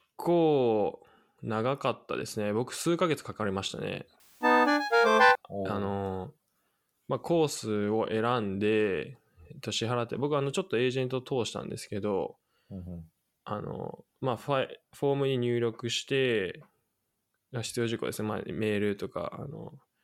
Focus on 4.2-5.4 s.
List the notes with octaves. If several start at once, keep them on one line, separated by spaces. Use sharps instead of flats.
B3 D#4 A5
D4 D5 G#5
G#5
A#4 F5 G#5
A3 C5 D6
B4 G5 A5 C6